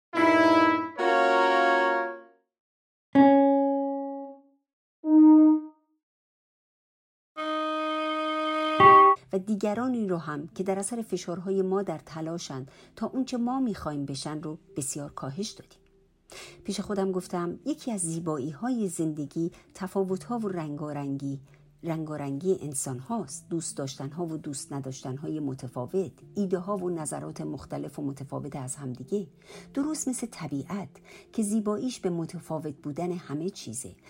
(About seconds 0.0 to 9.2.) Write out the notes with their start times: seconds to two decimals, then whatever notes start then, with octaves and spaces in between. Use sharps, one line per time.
0.14 G2 A#2 D#4 E4
0.99 A#3 C#4 F4 F#4 A#4 C#5
3.15 C#4
5.05 D#4
7.38 D#4
8.80 G4 C#6